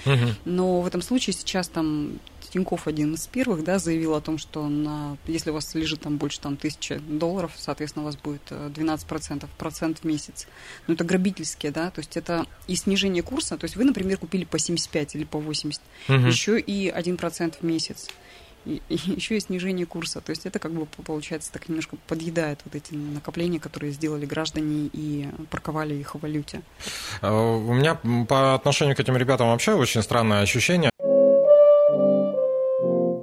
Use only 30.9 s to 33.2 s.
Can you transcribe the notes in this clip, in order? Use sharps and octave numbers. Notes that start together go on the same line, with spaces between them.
E3 G#3 C4 C#5
D5
D3 G3 C4 D5
C5
C3 F3 A#3